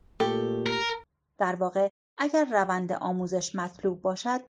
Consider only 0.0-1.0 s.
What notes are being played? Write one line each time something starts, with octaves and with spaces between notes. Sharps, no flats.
A#2 A3 G4 A4
A#4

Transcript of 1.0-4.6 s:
در واقع اگر روند آموزش مطلوب باشد